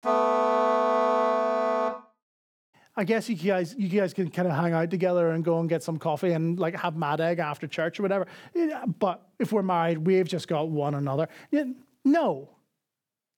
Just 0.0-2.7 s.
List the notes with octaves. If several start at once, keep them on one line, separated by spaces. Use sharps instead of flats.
A3 B3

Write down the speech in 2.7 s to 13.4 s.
I guess you guys, you guys can kind of hang out together and go and get some coffee and like have mad egg after church or whatever. But if we're married, we've just got one another. No.